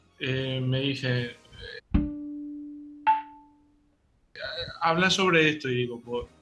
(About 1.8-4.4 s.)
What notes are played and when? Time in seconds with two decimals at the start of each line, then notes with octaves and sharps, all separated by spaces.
1.94 D4
3.07 A5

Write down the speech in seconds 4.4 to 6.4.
habla sobre esto y digo, pues